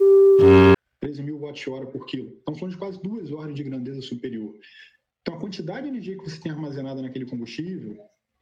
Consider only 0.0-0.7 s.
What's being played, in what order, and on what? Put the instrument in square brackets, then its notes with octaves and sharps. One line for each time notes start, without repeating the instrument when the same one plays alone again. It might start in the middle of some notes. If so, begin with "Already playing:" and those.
Already playing: [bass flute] G4
[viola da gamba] F#2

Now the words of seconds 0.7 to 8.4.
13 mil watt-hora por quilo. Então, são de quase duas ordens de grandeza superior. Então, a quantidade de energia que você tem armazenada naquele combustível